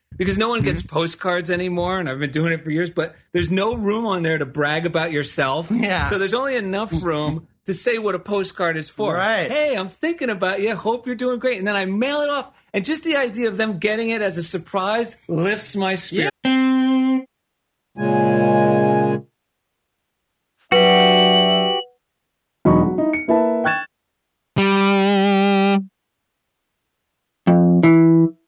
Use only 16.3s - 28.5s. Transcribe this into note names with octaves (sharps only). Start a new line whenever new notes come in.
C4
A#2 C#3 G#3 G#5
F#3 D4 F#4 G4 B4 E5 F#5 F#7
E1 F#3 D#4 B5 C#6
F#3 F#4
D#4 E4
C#7
A#3 E4 B4 A5
G5 C#6 F#6 G#6 A6 E7
G3
F2
E3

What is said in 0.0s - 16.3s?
Because no one gets Mm-hmm. postcards anymore, and I've been doing it for years, but there's no room on there to brag about yourself. Yeah. So there's only enough room to say what a postcard is for. Right. Hey, I'm thinking about you. Hope you're doing great. And then I mail it off. And just the idea of them getting it as a surprise lifts my spirit.